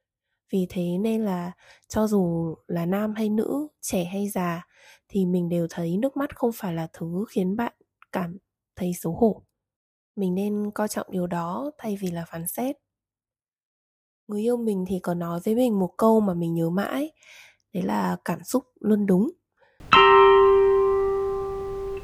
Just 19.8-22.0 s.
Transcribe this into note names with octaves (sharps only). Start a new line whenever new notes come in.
G4 A#5 C6 E6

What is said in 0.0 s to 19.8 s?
Vì thế nên là cho dù là nam hay nữ, trẻ hay già, thì mình đều thấy nước mắt không phải là thứ khiến bạn cảm thấy xấu hổ. Mình nên coi trọng điều đó thay vì là phán xét. Người yêu mình thì có nói với mình một câu mà mình nhớ mãi, đấy là cảm xúc luôn đúng